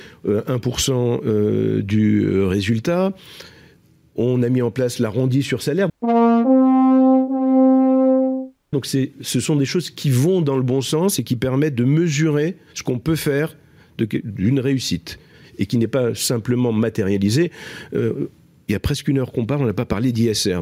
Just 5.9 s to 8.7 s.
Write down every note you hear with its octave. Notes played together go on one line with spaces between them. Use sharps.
A#3
C4
C4